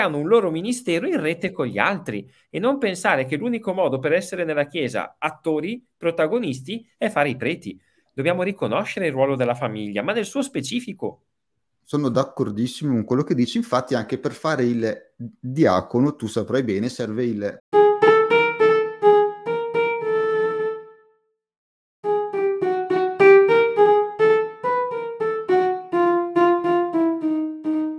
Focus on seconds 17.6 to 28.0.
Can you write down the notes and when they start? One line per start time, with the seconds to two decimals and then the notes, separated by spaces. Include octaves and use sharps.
17.73 G#4
18.02 A4
18.30 A#4
18.60 A4
19.03 G#4
19.46 A#4
19.74 A#4
20.04 A4
22.04 G#4
22.33 G4
22.62 F#4
22.90 F#4
23.20 G4
23.49 A#4
23.77 G#4
24.20 A4
24.64 B4
24.92 A#4
25.20 A4
25.49 F#4
25.93 F4
26.36 F4
26.64 F4
26.93 E4
27.21 D#4
27.64 D#4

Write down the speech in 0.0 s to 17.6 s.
hanno un loro ministero in rete con gli altri e non pensare che l'unico modo per essere nella chiesa attori, protagonisti, è fare i preti. Dobbiamo riconoscere il ruolo della famiglia, ma nel suo specifico. Sono d'accordissimo con quello che dici, infatti anche per fare il diacono, tu saprai bene, serve il